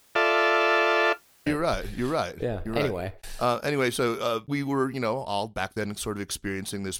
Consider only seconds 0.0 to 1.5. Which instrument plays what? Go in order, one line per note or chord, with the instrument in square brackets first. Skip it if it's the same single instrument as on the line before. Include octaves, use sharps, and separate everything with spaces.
[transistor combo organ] F4 A4 D5 E5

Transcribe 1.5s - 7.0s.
you're right. You're right. Yeah, You're right. anyway. Uh, anyway, so uh, we were, you know, all back then sort of experiencing this